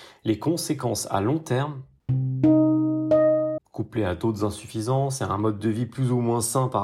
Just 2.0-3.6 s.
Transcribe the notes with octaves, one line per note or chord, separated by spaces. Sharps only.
C3
D#4
D#5